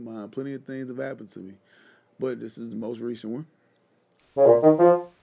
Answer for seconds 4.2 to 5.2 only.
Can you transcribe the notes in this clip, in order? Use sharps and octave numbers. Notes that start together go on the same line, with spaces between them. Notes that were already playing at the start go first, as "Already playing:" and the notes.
C#3
A#2
D#3
F3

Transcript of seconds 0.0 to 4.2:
mine. Plenty of things have happened to me, but this is the most recent one.